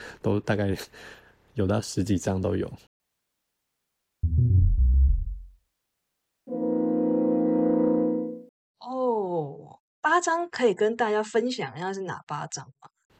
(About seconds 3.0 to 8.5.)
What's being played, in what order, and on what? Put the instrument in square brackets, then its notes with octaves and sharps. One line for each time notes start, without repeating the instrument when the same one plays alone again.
[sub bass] E2
B2
F#2
E1
B1
C2
F1
[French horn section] F3 A#3 C4 D#4 B4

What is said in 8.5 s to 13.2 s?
哦。八张可以跟大家分享一下是哪八张吗？